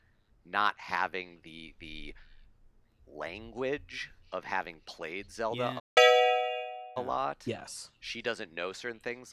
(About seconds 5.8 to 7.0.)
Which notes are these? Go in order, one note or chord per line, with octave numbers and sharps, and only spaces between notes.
B4 D#5 F#5 D#7 F7